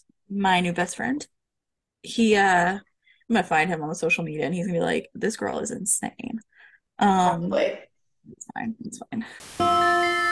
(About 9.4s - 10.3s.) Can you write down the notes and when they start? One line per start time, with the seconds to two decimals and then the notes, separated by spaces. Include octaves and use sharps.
9.60 F4 E6
9.81 A6
10.03 C7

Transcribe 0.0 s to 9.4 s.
my new best friend. He uh I'm gonna find him on the social media and he's gonna be like, This girl is insane. Um Probably. it's fine, it's fine.